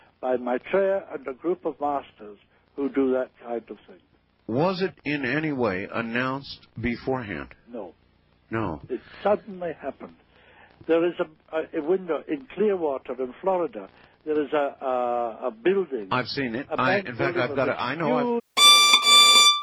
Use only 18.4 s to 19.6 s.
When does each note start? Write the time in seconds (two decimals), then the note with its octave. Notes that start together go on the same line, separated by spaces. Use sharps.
18.59 D6
19.05 D6